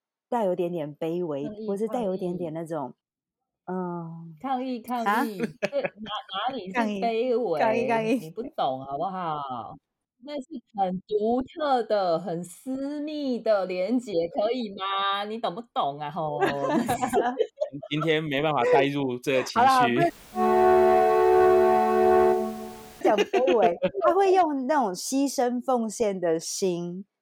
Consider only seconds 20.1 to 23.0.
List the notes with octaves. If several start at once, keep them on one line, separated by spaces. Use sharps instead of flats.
A3 F#4